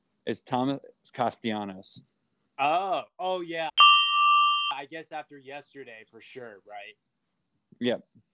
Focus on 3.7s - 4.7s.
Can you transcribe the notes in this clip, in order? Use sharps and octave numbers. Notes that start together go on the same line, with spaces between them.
D6 F7 G7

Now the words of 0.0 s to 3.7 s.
It's Thomas Castellanos. Oh, oh yeah.